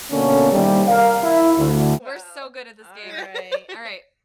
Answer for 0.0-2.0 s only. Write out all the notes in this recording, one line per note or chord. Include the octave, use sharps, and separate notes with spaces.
B2 D3 A#3 C#4 A4
D#2 C3 G3
A#4 F5
E4
D2